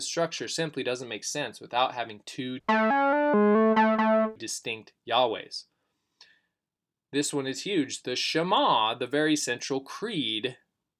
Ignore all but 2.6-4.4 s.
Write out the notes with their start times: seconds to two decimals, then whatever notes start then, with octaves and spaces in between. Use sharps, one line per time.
2.68 A3
2.90 C#4
3.13 D4
3.34 G#3
3.55 A3
3.76 A3
3.98 A3